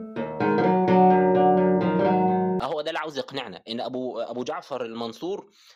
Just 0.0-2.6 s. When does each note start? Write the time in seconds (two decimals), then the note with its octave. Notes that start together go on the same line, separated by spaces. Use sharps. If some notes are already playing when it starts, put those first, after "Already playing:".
Already playing: A3
0.16 D#2
0.40 D#3 G#3
0.58 F3
0.63 D#2 F#3
0.88 D3 F#3
1.10 F#2
1.35 D3
1.57 F#2
1.81 D#3 F3
1.99 G3
2.04 G#2 F#3
2.28 D#3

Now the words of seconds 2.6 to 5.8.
أهو ده اللي عاوز يقنعنا إن أبو أبو جعفر المنصور